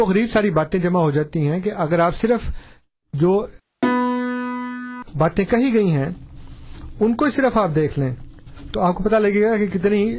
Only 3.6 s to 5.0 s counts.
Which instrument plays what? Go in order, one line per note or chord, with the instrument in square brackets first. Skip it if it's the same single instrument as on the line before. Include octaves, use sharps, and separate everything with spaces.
[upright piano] B3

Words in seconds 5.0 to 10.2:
باتیں کہی گئی ہیں ان کو صرف آپ دیکھ لیں تو آپ کو پتہ لگے گا کہ کتنی